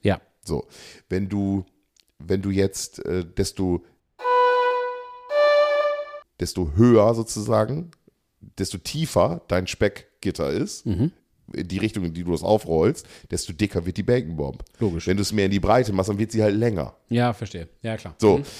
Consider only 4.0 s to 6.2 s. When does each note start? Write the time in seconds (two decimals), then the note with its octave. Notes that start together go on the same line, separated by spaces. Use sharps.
4.23 B4
5.32 D5